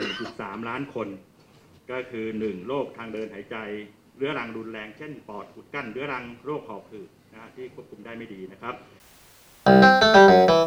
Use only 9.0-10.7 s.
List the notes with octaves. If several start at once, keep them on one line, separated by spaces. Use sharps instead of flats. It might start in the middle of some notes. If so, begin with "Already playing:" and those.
C2
C4
A3
G3
F#2
E3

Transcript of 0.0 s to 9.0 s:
4.3 ล้านคน ก็คือ 1. โรคทางเดินหายใจเรื้อรังรุนแรงเช่นปอดอุดกั้นเรื้อรังโรคหอบหืดนะที่ควบคุมได้ไม่ดีนะครับ